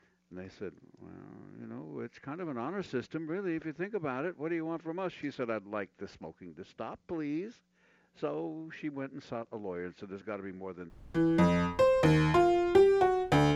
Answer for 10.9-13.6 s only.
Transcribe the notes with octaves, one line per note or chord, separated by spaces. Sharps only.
E3
F2
C5
D#2
F4
G4
F#4
D2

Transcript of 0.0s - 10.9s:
And they said, "Well, you know, it's kind of an honor system, really, if you think about it. What do you want from us?" She said, "I'd like the smoking to stop, please." So she went and sought a lawyer and said, "There's got to be more than